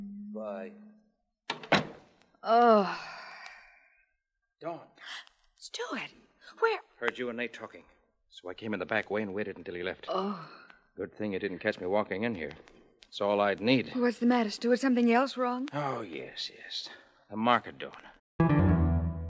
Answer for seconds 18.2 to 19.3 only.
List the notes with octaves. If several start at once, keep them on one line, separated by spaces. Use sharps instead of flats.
E3
D3
F#2
E2